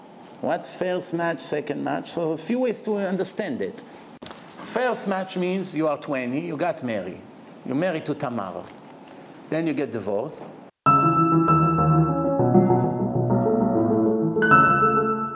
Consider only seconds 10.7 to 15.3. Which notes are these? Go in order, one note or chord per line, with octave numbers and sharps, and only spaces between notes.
C#3 E6
E3
E3
E3
D#2 E6
E3
D#2
E3
C#4
C#4
B2
F#3
B2
B2
B1
B2
B1
A3
B1
A2
A3
A3
E3
A3
F#6
C#3 E6
C#2
A3
A3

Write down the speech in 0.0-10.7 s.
What's first match, second match? So there's a few ways to understand it. First match means you are 20, you got married. You're married to Tamar. Then you get divorced.